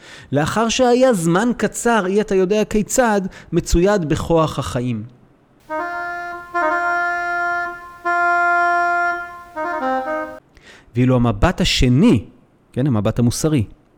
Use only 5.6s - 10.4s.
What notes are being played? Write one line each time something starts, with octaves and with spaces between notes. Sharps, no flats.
D#4
F4
F4
D#4
F4
F4
D#4
F4
D#4
C4
D#4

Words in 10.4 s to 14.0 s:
ואילו המבט השני, כן, המבט המוסרי,